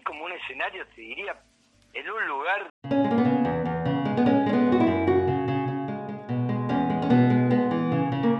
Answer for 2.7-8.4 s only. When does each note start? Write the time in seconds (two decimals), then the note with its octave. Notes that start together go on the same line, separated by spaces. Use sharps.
2.84 C#3
2.91 C#4
3.04 G#3
3.11 A#3
3.18 B3
3.25 C#3
3.45 E2
3.65 E2
3.85 C#3
4.05 G#3
4.17 B3
4.26 G#3 C#4
4.46 G#3 C#4
4.53 B3
4.67 F#2
4.72 F#4
4.80 E4
4.87 F#2
5.07 C#3 F#4
5.27 C#3
5.48 C#3
5.68 C#3
5.88 G#3
6.09 G#3
6.29 B2
6.49 G#3
6.69 E2 C#4
6.90 G#3
7.02 C#4
7.10 B2 B3
7.30 G#3
7.50 G#3 B3
7.71 E3
7.92 C#3
8.12 C#3
8.23 A#3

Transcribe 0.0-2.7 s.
como un escenario, te diría, en un lugar